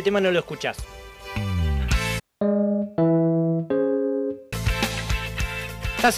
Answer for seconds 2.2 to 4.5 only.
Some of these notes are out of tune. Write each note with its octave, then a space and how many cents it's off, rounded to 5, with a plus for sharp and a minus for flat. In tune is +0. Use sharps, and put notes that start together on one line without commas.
G#3 -15 D5 +15
E3 +0 E5 +0
C#4 +0 G#4 -5 C5 +0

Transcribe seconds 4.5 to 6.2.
Estás